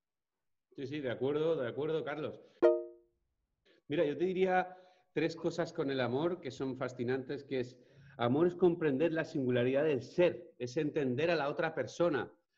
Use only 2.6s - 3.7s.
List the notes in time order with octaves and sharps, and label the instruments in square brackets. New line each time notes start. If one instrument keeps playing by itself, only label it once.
[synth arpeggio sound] F4 A#4 D#5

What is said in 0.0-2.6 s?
Sí, sí, de acuerdo, de acuerdo, Carlos.